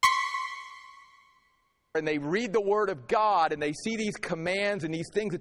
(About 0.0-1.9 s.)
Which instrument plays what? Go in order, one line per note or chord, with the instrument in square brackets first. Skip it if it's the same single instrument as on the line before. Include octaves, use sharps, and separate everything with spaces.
[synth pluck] C6 C#6 B6 C#7